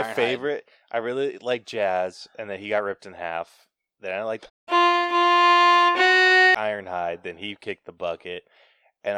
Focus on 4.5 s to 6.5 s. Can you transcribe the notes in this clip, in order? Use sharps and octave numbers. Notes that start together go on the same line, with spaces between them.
F4
F4
F#4